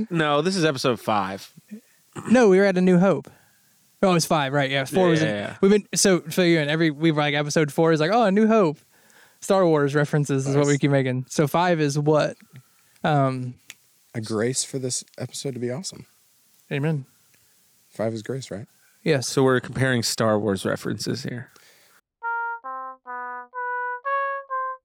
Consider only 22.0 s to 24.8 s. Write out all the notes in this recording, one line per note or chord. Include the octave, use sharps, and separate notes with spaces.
A#4
C4
B3
B4
C#5
C5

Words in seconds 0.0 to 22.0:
it. No, this is episode five. no, we were at A New Hope. Oh, it's five, right? Yeah, four was. In- yeah. We've been so so you and every we were like episode four is like oh A New Hope, Star Wars references is what we keep making. So five is what? Um, A grace for this episode to be awesome. amen. Five is grace, right? Yes. So we're comparing Star Wars references here.